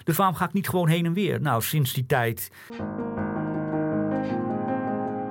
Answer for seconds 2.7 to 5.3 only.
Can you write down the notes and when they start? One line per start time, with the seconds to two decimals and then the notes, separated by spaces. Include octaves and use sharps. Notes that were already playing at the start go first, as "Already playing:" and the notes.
Already playing: A#3
2.79 G#1
2.98 A#3
3.17 G#1
3.36 D#3
3.54 D#3
3.73 D#3
3.92 G#2
4.11 C4
4.30 A#2
4.50 G#3
4.68 C4
4.87 G#3
5.06 G#3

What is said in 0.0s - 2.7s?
Dus waarom ga ik niet gewoon heen en weer? Nou, sinds die tijd